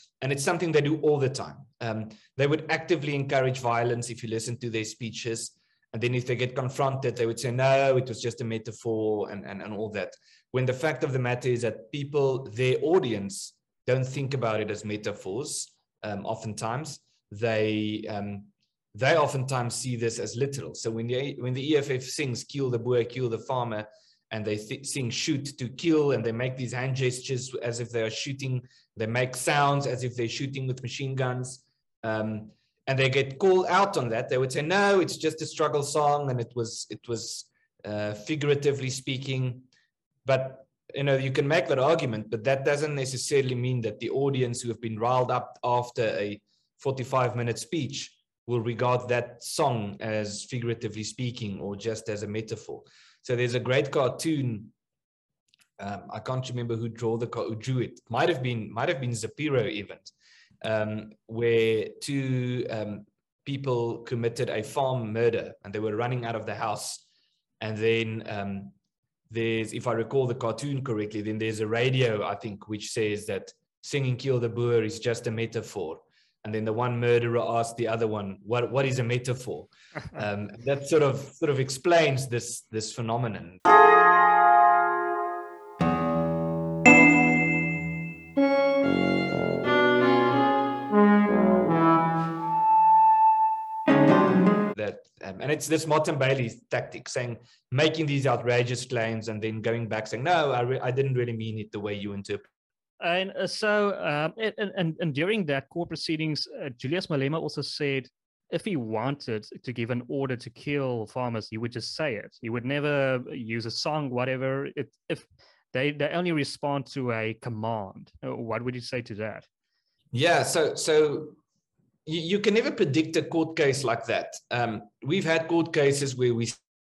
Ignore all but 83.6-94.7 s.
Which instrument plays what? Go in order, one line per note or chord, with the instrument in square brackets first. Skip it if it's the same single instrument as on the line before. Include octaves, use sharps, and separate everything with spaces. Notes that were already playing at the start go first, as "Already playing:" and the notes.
[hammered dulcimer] F3 G#4 D#5
[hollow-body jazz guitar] E2
[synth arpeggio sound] B3 D4 E4 [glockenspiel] C7 E7
[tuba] C#4 [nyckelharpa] C#6
[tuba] F#1 [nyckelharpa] F5
[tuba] F1
[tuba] B2 [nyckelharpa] D4
[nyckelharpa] C#4 F4
[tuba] C#4 [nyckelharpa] G#4
[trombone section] G#3
B1
E3
[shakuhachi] A5
[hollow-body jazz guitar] D3 G#3 C#4 D#4
B2 E3 G3 D4 G4 C5
F#3
G#3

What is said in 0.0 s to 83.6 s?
And it's something they do all the time. Um, they would actively encourage violence if you listen to their speeches. And then if they get confronted, they would say, no, it was just a metaphor and, and, and all that. When the fact of the matter is that people, their audience, don't think about it as metaphors. Um, oftentimes, they um, they oftentimes see this as literal. So when the when the EFF sings "Kill the boer, kill the farmer," and they th- sing "Shoot to kill," and they make these hand gestures as if they are shooting, they make sounds as if they're shooting with machine guns. Um, and they get called out on that, they would say, "No, it's just a struggle song, and it was it was uh, figuratively speaking." But you know, you can make that argument, but that doesn't necessarily mean that the audience who have been riled up after a 45 minute speech will regard that song as figuratively speaking or just as a metaphor. So there's a great cartoon. Um, I can't remember who drew the who drew it. Might have been might have been Zapiro even, um, where two um, people committed a farm murder and they were running out of the house, and then um, there's if I recall the cartoon correctly, then there's a radio I think which says that singing "Kill the Boer" is just a metaphor. And then the one murderer asked the other one, "What what is a metaphor?" um, that sort of sort of explains this this phenomenon.